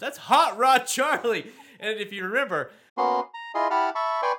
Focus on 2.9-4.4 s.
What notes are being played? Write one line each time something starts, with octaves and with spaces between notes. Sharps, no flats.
A#3 B3 C#4 F#4 C6
A#5
E4 F4 G#4 D#5 C6
E4 G4 F#5 A5 B5 F6
E5 A5 B5 C#6
B4 D5 G5 G#5 C6 C#6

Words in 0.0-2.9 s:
That's Hot Rod Charlie. And if you remember,